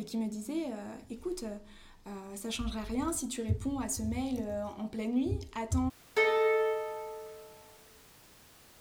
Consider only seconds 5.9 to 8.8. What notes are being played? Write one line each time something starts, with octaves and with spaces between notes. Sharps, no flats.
A4 D#5